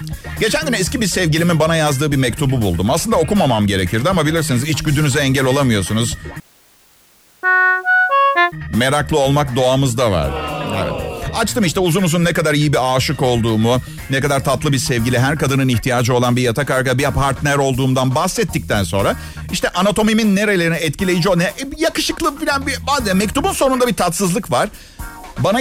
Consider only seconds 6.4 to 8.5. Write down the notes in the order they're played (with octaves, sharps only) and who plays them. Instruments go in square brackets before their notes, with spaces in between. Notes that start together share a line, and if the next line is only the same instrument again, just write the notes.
[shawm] F#4
F#5
C#5
F4